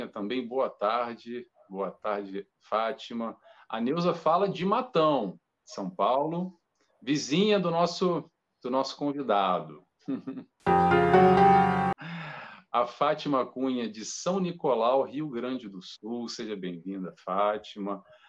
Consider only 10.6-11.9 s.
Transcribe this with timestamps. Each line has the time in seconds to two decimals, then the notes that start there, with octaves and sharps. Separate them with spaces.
10.66 F2 G4
10.91 C#3 F4
11.14 F#3 F#4
11.37 G4